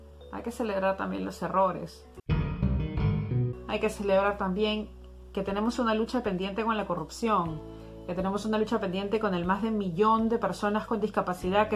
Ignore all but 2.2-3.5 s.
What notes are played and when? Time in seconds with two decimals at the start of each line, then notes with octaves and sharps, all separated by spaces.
2.29 F1 F2 D3 D#3
2.40 D3
2.62 C2 C3 G3
2.79 D#3
2.96 G#1 G2 D3
3.31 B2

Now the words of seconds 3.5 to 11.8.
Hay que celebrar también que tenemos una lucha pendiente con la corrupción, que tenemos una lucha pendiente con el más de millón de personas con discapacidad que